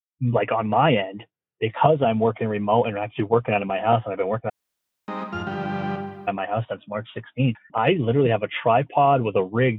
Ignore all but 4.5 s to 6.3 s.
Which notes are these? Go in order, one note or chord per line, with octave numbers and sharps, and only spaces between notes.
G3 G#3 C4 D#4 A#5
F2 G#2 F4 F6
G2 D3 F3 G3 G4